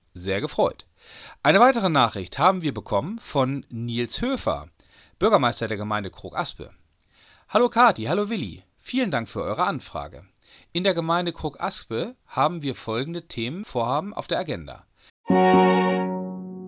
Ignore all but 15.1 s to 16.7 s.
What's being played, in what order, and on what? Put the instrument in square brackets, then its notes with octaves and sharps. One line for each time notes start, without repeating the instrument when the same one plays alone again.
[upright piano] F#3 [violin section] C#4 F#4 A#4
[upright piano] F#3